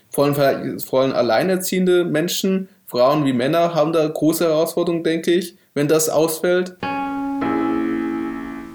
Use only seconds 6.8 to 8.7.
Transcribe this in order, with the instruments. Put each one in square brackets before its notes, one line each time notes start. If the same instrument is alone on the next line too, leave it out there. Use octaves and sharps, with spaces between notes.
[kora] C#4
[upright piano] A#1 G#4 [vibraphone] E4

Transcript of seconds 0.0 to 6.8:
Vor allem, vor allem alleinerziehende Menschen, Frauen wie Männer, haben da große Herausforderungen, denke ich, wenn das ausfällt.